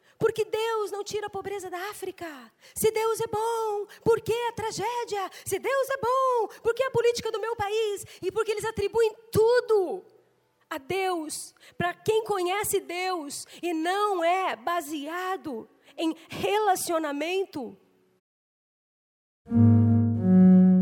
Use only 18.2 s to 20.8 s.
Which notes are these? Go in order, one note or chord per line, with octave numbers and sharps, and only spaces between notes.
G#2 A#3
F#3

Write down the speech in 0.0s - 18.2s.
porque Deus não tira a pobreza da África. Se Deus é bom, por que a tragédia? Se Deus é bom, por que a política do meu país? E porque eles atribuem tudo a Deus. Para quem conhece Deus e não é baseado em relacionamento,